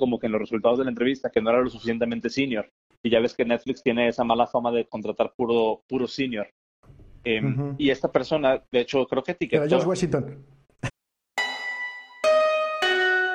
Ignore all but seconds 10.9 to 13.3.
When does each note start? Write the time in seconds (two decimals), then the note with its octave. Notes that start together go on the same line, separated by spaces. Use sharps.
11.38 B5
12.24 D#5
12.82 F#4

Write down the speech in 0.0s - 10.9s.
como que en los resultados de la entrevista que no era lo suficientemente senior. Y ya ves que Netflix tiene esa mala fama de contratar puro, puro senior. Em, y esta persona, de hecho, creo que etiquetó... Era George Washington.